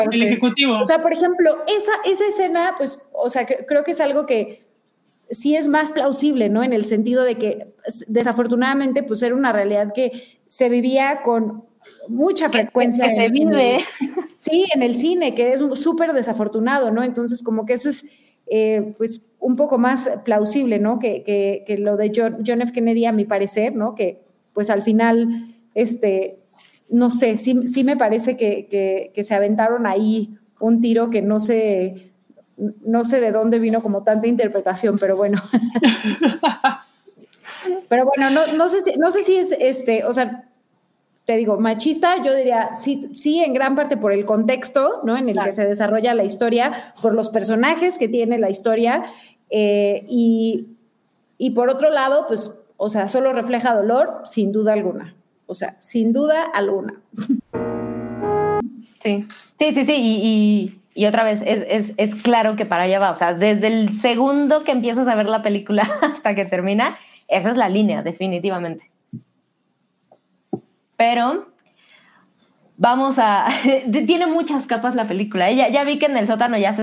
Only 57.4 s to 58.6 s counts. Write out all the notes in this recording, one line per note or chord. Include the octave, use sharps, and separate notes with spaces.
B1 A#2 F#3 A#3 D#4
F#2 D#3 A#3 D#4 G#4